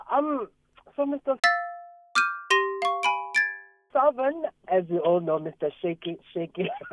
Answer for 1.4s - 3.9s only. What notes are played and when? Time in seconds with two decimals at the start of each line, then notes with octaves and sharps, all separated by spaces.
1.44 F5 E6 A6 B6
2.15 D6 F6 G6 D#7
2.50 G4 C6 A#6 D#7
2.82 F5 C#6
3.03 G#5 B5 D7
3.35 G#6 A6 D7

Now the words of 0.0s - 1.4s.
Um. So, Mr.